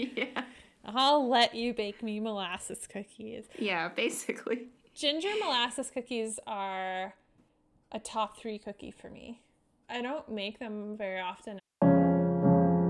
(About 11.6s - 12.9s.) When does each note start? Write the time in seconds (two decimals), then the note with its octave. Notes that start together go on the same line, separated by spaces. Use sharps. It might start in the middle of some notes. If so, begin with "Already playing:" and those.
11.82 F2 C#3 C#4
12.42 F2 C#3